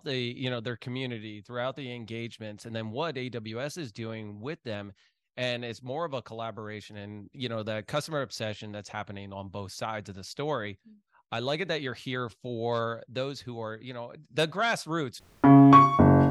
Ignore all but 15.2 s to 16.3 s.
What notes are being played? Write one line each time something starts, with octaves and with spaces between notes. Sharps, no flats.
C#3
C#6
F#1